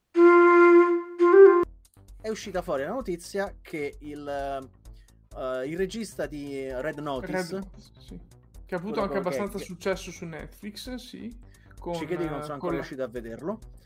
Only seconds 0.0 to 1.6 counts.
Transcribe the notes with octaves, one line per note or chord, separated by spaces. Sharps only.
F4
F4
G4
F4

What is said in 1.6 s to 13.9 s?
è uscita fuori la notizia che il, eh, il regista di Red Notice, Red sì. Che ha avuto anche che- abbastanza che- successo su Netflix, sì. Con, ci che non eh, sono con ancora la- riuscito a vederlo.